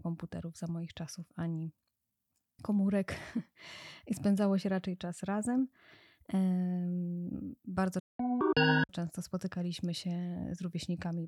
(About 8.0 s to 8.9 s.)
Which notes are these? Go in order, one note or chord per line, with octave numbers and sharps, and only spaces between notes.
B3
D#4 F#4 G4
D#3 C4 A#5 F#6 G#6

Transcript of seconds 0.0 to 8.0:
komputerów za moich czasów ani komórek i spędzało się raczej czas razem. Bardzo